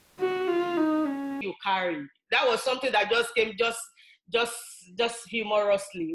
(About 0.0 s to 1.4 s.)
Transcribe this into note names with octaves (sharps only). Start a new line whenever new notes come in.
F#4
F4
D#4
C#4